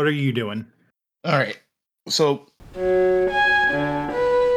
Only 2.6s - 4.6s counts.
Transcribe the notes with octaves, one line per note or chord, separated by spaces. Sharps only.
F#3
G#5
D3
B4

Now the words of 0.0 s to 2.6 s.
are you doing? All right. So